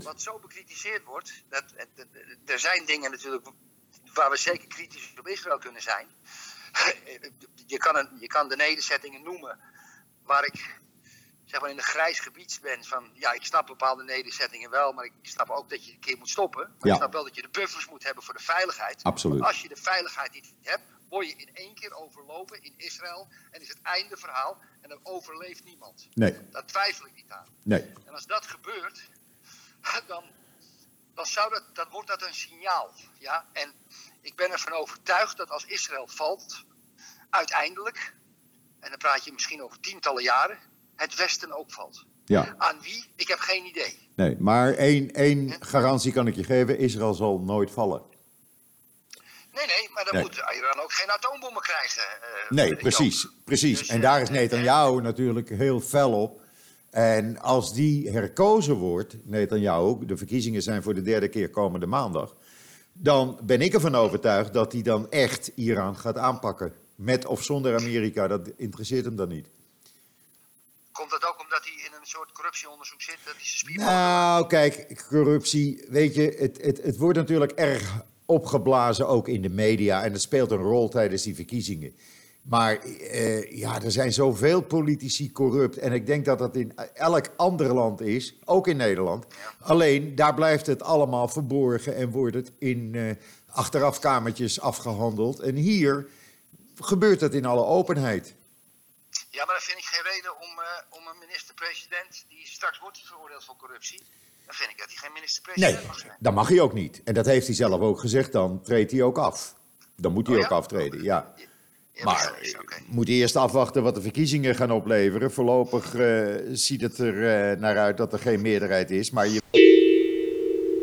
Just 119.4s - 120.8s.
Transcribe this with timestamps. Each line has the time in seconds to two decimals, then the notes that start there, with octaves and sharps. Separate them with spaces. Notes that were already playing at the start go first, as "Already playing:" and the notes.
119.54 E4 F#4 G4 A4 A#4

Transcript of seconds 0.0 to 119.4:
Wat zo bekritiseerd wordt, dat, eh, er zijn dingen natuurlijk waar we zeker kritisch op Israël kunnen zijn. je, kan een, je kan de nederzettingen noemen waar ik zeg maar in een grijs gebied ben van ja, ik snap bepaalde nederzettingen wel, maar ik snap ook dat je een keer moet stoppen. Maar Ja. ik snap wel dat je de buffers moet hebben voor de veiligheid. Absoluut. Want als je de veiligheid niet hebt, word je in één keer overlopen in Israël en is het einde verhaal en dan overleeft niemand. Nee, Daar twijfel ik niet aan. nee. En als dat gebeurt, dan, dan, zou dat, dan wordt dat een signaal. Ja? En ik ben ervan overtuigd dat als Israël valt, uiteindelijk, en dan praat je misschien over tientallen jaren, het Westen ook valt. Ja, Aan wie? Ik heb geen idee. nee. Maar één, één garantie kan ik je geven: Israël zal nooit vallen. Nee, nee, maar dan Nee. moet Iran ook geen atoombommen krijgen. eh, Nee, Joop. precies, precies. Dus, En eh, daar is eh, Netanyahu natuurlijk heel fel op. En als die herkozen wordt, Netanyahu, de verkiezingen zijn voor de derde keer komende maandag, dan ben ik ervan overtuigd dat hij dan echt Iran gaat aanpakken. Met of zonder Amerika, dat interesseert hem dan niet. Komt dat ook omdat hij in een soort corruptieonderzoek zit? Dat hij zijn spier Nou, kijk, corruptie, weet je, het, het, het wordt natuurlijk erg opgeblazen ook in de media en het speelt een rol tijdens die verkiezingen. Maar eh, ja, er zijn zoveel politici corrupt en ik denk dat dat in elk ander land is, ook in Nederland. Alleen daar blijft het allemaal verborgen en wordt het in eh, achterafkamertjes afgehandeld. En hier gebeurt het in alle openheid. Ja, maar dat vind ik geen reden om, eh, om een minister-president die straks wordt veroordeeld voor corruptie. Dan vind ik dat hij geen Nee, minister-president mag zijn. dat mag hij ook niet. En dat heeft hij zelf ook gezegd, dan treedt hij ook af. Dan moet hij Oh ook aftreden, ja. Ja, Maar oké. moet eerst afwachten wat de verkiezingen gaan opleveren. Voorlopig eh, ziet het er eh, naar uit dat er geen meerderheid is, maar je